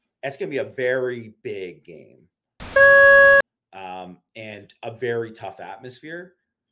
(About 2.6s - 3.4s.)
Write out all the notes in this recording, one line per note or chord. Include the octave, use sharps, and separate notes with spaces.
C#5